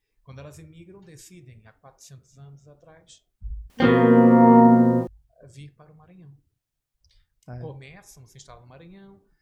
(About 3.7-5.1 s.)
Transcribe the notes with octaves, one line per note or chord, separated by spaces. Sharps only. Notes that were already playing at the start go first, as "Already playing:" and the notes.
B2 F3 A#3 C4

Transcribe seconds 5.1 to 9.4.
vir para o Maranhão Ah, é. começam, se instalam no Maranhão,